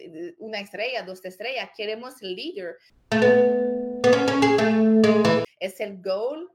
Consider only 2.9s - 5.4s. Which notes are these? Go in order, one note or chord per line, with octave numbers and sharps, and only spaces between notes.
A3
B3
B3
C#4
C#4
G#4
A3
G#3
E3